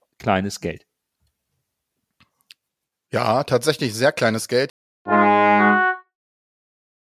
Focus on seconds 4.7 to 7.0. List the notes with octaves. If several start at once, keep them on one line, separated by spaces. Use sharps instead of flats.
G#2 G#3 F4
F#4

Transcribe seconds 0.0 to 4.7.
kleines Geld. Ja, tatsächlich sehr kleines Geld.